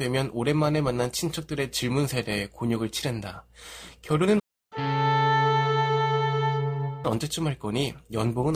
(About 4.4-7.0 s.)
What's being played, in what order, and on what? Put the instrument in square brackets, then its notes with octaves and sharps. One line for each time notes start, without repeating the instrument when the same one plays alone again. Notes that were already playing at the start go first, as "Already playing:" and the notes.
[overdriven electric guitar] C#3 [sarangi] A4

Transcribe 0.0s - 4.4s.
되면 오랜만에 만난 친척들의 질문 세대에 곤욕을 치른다. 결혼은